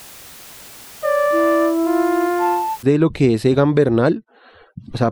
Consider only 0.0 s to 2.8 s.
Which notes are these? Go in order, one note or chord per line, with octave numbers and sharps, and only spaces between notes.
C#5 D5
E4
F4
A5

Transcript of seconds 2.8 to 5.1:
de lo que es Egan Bernal, o sea,